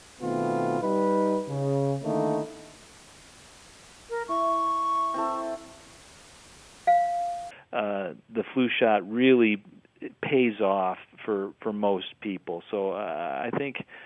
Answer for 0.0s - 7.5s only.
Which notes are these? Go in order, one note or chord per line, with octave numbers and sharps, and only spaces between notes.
B2 D#3 A3 B3 C4 F4
G3 D#4 B4
C#3
D3 D#3 A3 A#3 D#4 E4
A#4
E4 C#6
C4 E4 A4
F5